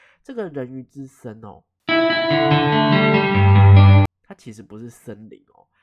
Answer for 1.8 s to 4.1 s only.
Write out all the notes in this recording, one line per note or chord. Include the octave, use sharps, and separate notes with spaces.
E4
E4
D3
D3
A3
G3
G3
G2
G2
D4